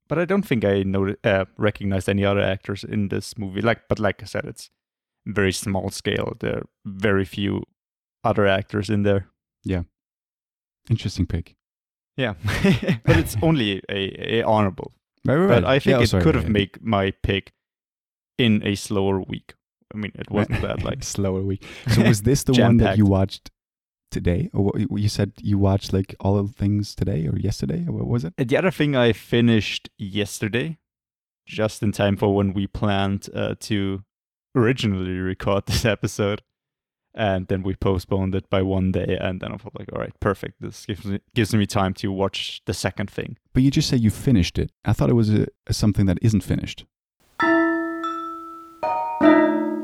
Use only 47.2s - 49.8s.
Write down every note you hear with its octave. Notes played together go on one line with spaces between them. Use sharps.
E4 A#5 E6 A6 B6
E6
D#5 F#5 A#5
A3 D4 D#4 F4 D#5 E5